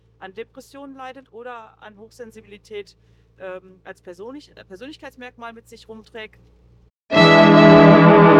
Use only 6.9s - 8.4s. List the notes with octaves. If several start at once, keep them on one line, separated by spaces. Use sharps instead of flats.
E3 G#3 D4 E5
E5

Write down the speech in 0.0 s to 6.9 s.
an Depressionen leidet oder an Hochsensibilität ähm, als Persönlich äh, Persönlichkeitsmerkmal mit sich rumträgt.